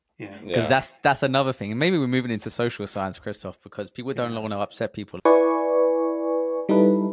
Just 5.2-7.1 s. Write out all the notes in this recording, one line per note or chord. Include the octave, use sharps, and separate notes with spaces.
E4 B4 D5 G#5 C#6
G3 D#4 E4 A4 B4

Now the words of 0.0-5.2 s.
Yeah. Because Yeah. that's that's another thing. And maybe we're moving into social science, Christoph, because people don't want to upset people